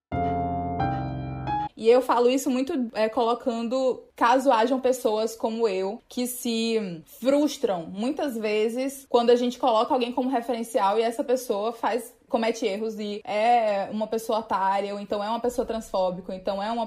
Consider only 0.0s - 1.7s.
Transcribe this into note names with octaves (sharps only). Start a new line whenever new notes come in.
F1 F2 C#3 F3 F5
C2 C3 D#3 G5
D#3 G#5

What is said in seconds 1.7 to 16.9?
E eu falo isso muito é, colocando caso hajam pessoas como eu que se frustram muitas vezes quando a gente coloca alguém como referencial e essa pessoa faz comete erros e é uma pessoa otária, ou então é uma pessoa transfóbica, ou então é uma